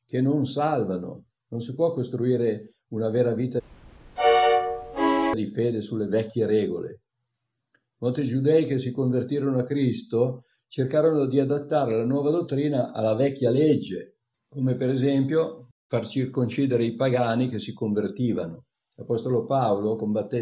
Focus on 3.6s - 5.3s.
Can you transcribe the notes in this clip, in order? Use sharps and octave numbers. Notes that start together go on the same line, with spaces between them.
F#4 A#4 D5 F#5
C#4 E4 G#4 C#5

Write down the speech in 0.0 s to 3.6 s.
che non salvano. Non si può costruire una vera vita